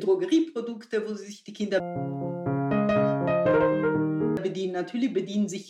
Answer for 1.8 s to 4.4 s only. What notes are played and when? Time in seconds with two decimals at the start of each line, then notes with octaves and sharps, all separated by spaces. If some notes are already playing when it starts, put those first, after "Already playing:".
Already playing: F3 F5
1.95 C#3
2.21 F3
2.46 C#3
2.71 G#3 D#5
2.89 D#5
2.96 C#3
3.21 F3
3.27 D#5
3.45 D#3 C5
3.53 A#4
3.60 C5
3.71 G3
3.83 A#4
3.95 D#3
4.20 A#3 G#4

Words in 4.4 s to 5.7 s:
bedienen. Natürlich bedienen sich